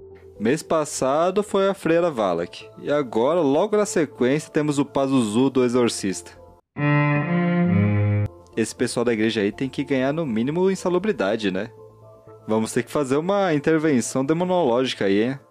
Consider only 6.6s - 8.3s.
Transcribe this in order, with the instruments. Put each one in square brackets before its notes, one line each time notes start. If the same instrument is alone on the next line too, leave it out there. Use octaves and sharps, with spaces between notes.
[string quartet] D3
F3
G#2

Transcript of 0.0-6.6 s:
Mês passado foi a Freira Valak. E agora, logo na sequência, temos o Pazuzu do Exorcista.